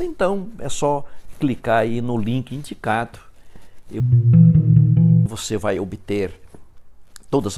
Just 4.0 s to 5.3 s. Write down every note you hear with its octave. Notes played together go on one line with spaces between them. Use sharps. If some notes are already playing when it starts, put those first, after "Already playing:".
Already playing: B2
A#2
E3
A#2 D#3
D#3
A#2 E3